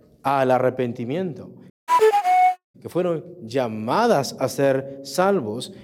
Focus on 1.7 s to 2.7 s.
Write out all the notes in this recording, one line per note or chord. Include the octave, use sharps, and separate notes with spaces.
B5
A4
G#5
F#5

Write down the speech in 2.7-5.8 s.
fueron llamadas a ser salvos,